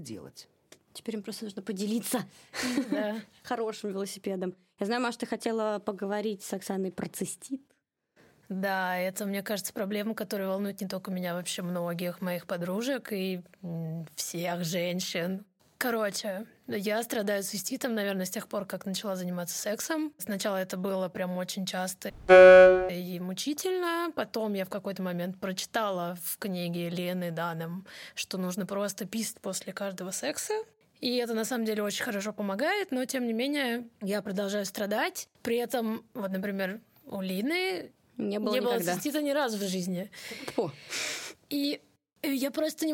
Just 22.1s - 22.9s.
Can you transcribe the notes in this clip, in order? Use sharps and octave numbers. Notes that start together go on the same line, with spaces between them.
F#3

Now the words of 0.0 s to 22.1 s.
делать. Теперь им просто нужно поделиться хорошим велосипедом. Я знаю, Маша, ты хотела поговорить с Оксаной про цистит. Да, это, мне кажется, проблема, которая волнует не только меня, вообще многих моих подружек и всех женщин. Короче, я страдаю циститом, наверное, с тех пор, как начала заниматься сексом. Сначала это было прям очень часто